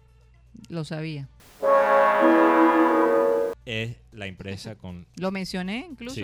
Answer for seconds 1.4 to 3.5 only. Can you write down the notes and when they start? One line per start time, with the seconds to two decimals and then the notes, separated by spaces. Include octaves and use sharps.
1.63 F2 A2 C#3 G#3 C#5
2.20 B3 E4
2.89 F#2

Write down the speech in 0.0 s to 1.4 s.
Lo sabía.